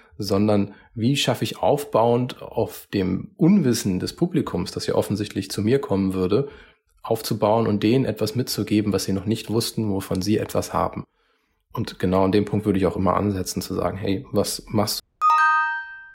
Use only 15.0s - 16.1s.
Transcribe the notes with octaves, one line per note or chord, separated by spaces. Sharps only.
D#6
A#5
G6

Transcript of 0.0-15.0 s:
sondern wie schaffe ich aufbauend auf dem Unwissen des Publikums, das ja offensichtlich zu mir kommen würde, aufzubauen und denen etwas mitzugeben, was sie noch nicht wussten, wovon sie etwas haben. Und genau an dem Punkt würde ich auch immer ansetzen, zu sagen, hey, was machst